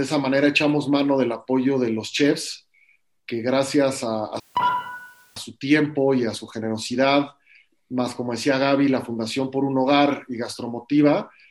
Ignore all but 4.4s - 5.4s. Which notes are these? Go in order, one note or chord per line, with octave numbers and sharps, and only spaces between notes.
B5
F6
F#6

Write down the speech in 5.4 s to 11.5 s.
su tiempo y a su generosidad, más como decía Gaby, la Fundación por un Hogar y Gastromotiva,